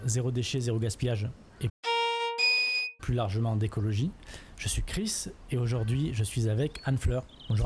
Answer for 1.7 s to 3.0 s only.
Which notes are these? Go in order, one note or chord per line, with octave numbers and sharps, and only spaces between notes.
A#4
D#7